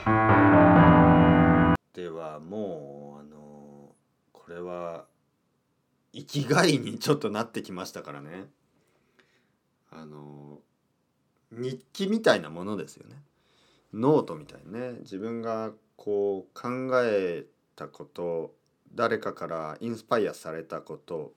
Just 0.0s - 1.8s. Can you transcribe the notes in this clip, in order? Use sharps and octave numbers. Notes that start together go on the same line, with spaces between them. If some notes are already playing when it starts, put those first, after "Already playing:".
A2
G2
F2
E2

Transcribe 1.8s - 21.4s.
てはもうあのこれは生きがいにちょっとなってきましたからねあの日記みたいなものですよね。ノートみたいね。自分がこう考えたこと誰かからインスパイアされたこと。